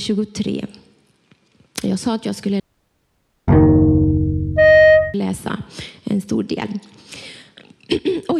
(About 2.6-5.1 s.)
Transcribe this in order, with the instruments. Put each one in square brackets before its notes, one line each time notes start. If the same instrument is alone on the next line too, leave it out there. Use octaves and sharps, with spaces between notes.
[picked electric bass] F#1 D#2 D#3
[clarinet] D#5